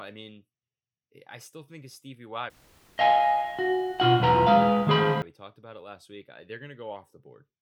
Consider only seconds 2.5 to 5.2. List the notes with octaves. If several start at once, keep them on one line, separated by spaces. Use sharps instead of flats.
D#5 F5 G#5
F#4
B2 F4 F#5
B1 E2 E3 B4 A#5
G#3 B4 F5
D#3 A3 G#4 C5 B5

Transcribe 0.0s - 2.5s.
I mean, I still think is Stevie Y.